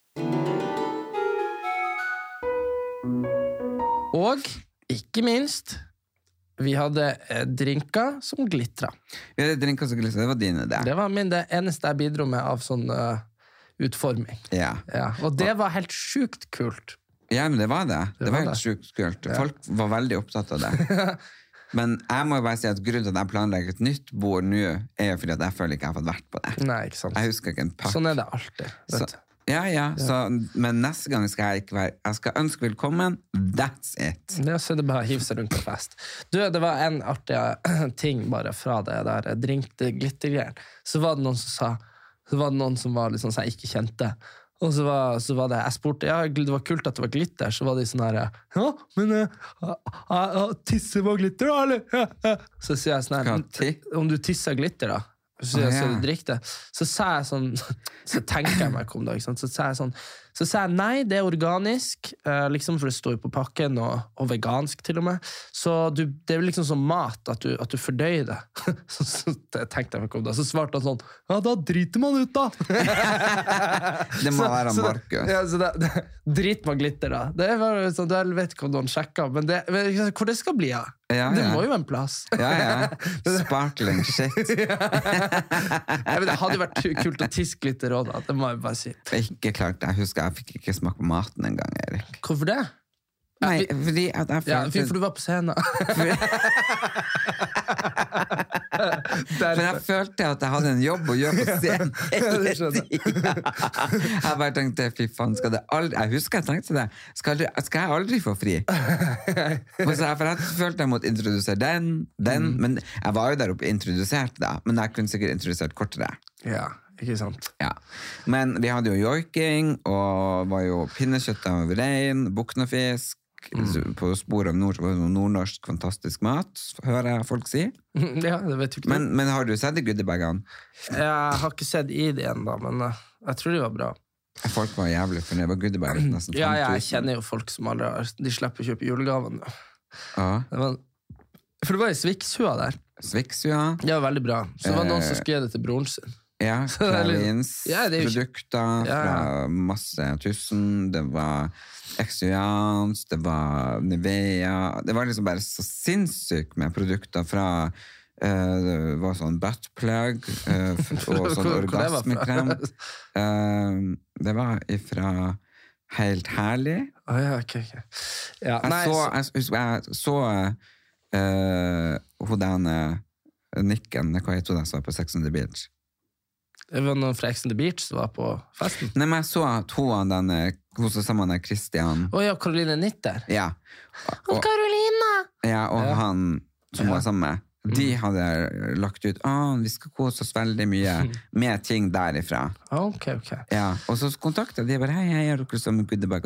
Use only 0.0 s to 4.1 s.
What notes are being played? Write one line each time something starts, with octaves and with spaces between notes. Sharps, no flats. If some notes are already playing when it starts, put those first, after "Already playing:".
D3 E3 B3
F#3 C4 D#4
F3 G3 A#3 D5
D4 D#4 B4
D#4 A4
G4 G#4 A#4
F4 G#5
F#5 E6
D#6
F#6
B4
B2
C#5
B3
A#5